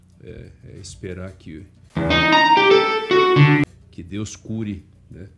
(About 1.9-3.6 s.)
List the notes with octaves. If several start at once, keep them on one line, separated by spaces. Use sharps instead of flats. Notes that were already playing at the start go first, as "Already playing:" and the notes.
E2
D#4
A#5
G4
A4
F#4
D3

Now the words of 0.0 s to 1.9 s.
é, é esperar que,